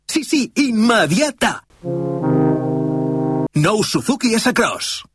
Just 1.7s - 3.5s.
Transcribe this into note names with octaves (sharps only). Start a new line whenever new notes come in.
C#3 F3
C3 D#3
C3 D#3